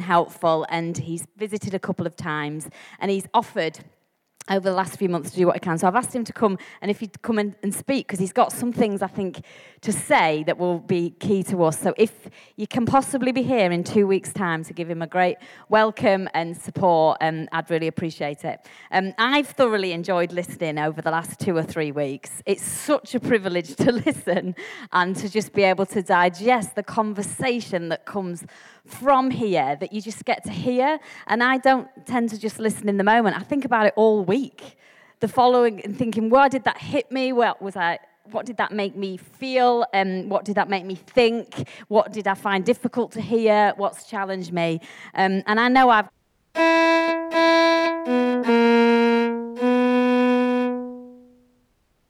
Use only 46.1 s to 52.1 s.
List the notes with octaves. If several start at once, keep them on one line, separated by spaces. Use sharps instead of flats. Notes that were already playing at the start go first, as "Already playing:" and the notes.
E4
E4
B3
A#3
B3